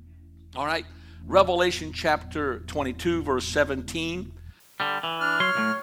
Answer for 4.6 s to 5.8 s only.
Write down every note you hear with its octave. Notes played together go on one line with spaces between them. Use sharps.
D3 G3
E3
D4 F6
F#3 C#5 C6
B1 A2 A3